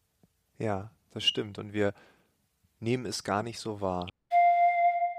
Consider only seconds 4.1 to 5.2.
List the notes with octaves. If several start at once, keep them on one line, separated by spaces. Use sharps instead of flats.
F5